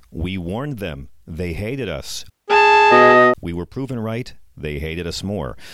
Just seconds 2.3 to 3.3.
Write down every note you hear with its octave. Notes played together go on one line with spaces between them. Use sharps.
G#4 A5
B2 D#5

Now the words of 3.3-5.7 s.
We were proven right they hated us more.